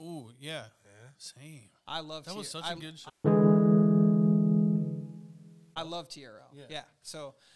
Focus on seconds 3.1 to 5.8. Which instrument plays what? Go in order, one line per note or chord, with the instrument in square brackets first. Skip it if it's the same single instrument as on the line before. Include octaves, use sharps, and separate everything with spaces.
[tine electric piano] D3 E3 G#3 G#4